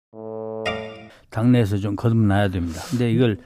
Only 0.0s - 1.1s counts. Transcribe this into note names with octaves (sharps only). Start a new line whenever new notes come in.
A2
D#5 F5 D6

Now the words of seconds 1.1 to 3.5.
당내에서 좀 거듭나야 됩니다. 근데 이걸